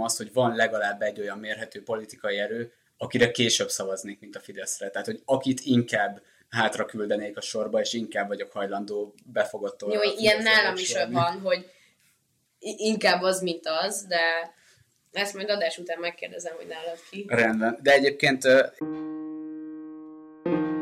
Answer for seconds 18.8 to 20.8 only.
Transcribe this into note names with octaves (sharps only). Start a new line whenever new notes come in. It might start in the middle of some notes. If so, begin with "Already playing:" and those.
D#3
F3
D#3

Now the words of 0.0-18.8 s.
azt, hogy van legalább egy olyan mérhető politikai erő, akire később szavaznék, mint a Fideszre. Tehát, hogy akit inkább hátra küldenék a sorba, és inkább vagyok hajlandó befogott Jó, ilyen nálam is van, hogy inkább az, mint az, de ezt majd adás után megkérdezem, hogy nálad ki. Rendben. De egyébként